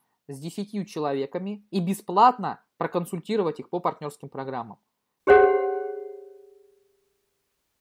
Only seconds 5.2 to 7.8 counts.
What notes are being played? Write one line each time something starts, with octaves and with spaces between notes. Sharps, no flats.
G4 G#4 C5 C#5 F#5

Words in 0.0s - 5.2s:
с 10 человеками и бесплатно проконсультировать их по партнерским программам.